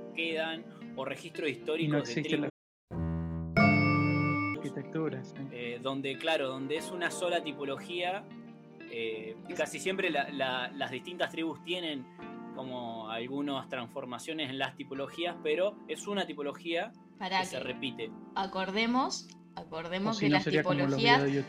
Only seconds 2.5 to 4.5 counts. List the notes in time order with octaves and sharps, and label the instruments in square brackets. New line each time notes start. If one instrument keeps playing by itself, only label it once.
[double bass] E2
[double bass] G#2 D4 [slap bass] D3 F3 [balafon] G#3 F5 [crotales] D6 C#7